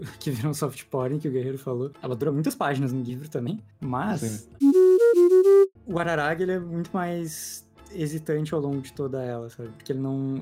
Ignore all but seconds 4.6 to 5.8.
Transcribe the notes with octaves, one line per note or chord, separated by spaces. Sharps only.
C#4
F#4
A#4
F4
F#4
G4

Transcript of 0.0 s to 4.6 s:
que virou um soft porn que o Guerreiro falou, ela dura muitas páginas no livro também, mas Sim.